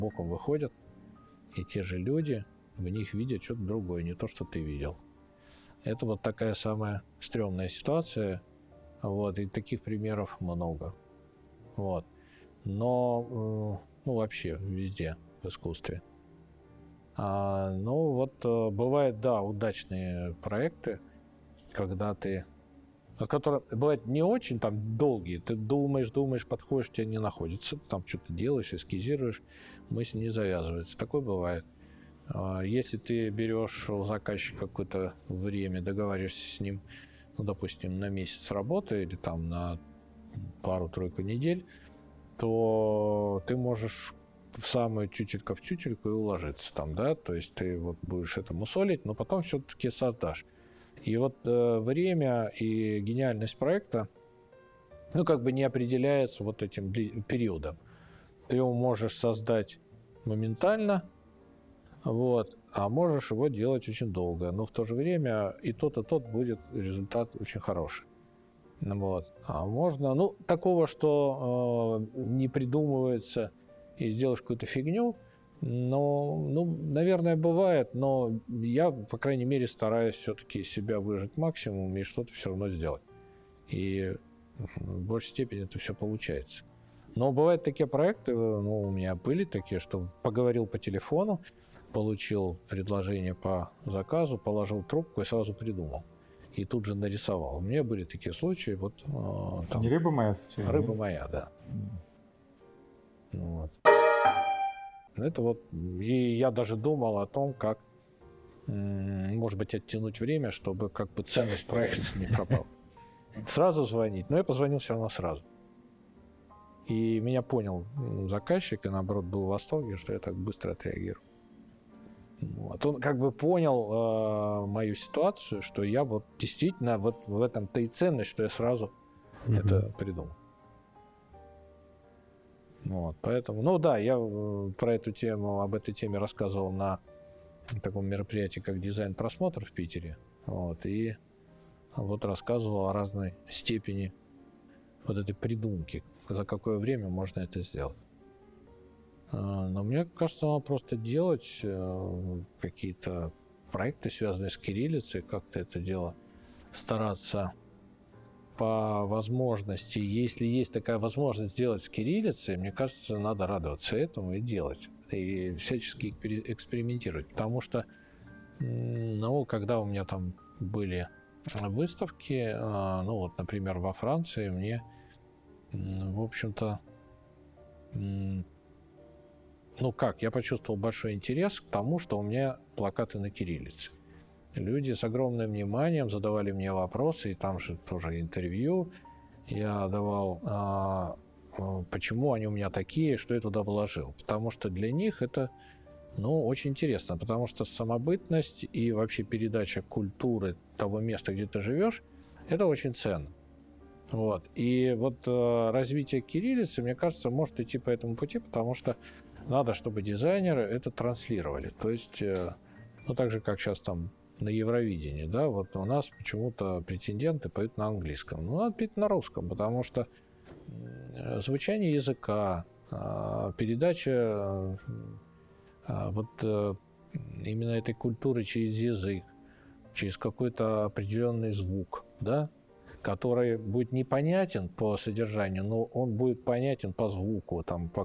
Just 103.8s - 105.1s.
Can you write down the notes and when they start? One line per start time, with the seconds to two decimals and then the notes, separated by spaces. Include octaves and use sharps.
103.85 G#4 A#4 D5 D#5
104.25 G5